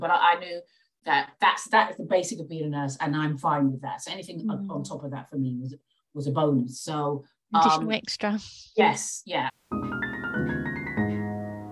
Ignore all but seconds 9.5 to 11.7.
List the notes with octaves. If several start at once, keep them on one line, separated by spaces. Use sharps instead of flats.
C2 B2 G#3 B3 D4 D#6
D#6
F6
A6
A#6
F6
D#2 C#3 F3 G#3 B3 F#6
G#6
A#6
C7
B6
G#2 E3 G#3 A#6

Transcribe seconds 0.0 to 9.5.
But I, I knew that that's that is the basic of being a nurse, and I'm fine with that. So anything on, Mm. on top of that for me was was a bonus. So Additional um, extra. Yes, yeah.